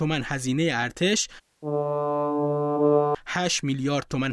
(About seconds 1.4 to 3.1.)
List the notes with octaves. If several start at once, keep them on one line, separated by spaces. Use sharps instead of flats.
D3
D3
D3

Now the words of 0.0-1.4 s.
تومن هزینه ارتش،